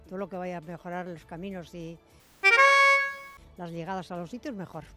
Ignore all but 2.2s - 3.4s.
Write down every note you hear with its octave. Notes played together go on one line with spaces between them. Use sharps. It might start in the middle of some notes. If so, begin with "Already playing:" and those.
G4
A#4
C#5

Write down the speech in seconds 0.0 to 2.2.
Todo lo que vaya a mejorar los caminos y